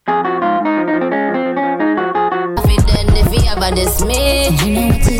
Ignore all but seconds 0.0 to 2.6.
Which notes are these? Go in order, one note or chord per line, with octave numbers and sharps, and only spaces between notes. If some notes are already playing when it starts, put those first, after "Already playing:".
F2 G#4
F3 F#4
G#2 F4
G#2
D#4
F3
D#4
F3
C4
G#3 C#4
F3
C4
F3
C#4
F3
G#3 D#4
F3 F#4
F3 G#4
F3 F#4